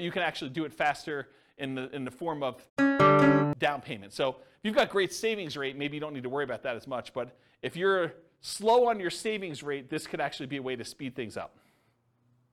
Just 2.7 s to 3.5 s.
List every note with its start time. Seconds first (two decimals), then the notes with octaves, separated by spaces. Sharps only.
2.78 C#4
2.99 D3 G3
3.22 C#4